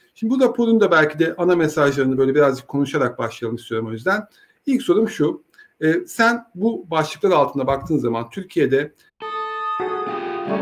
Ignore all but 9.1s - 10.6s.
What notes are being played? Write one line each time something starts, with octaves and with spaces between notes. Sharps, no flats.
A4 D#6
F#4 G#4
F4 G4
D2 G3 A3 C#4 G4